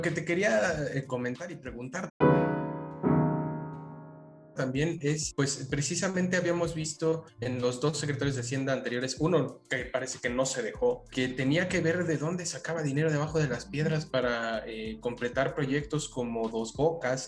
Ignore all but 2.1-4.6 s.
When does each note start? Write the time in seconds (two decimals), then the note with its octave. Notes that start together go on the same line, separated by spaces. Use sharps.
2.20 D#2 C#3 F#3 B4
3.03 D#2 C#3 F#3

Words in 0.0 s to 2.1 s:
que te quería eh, comentar y preguntar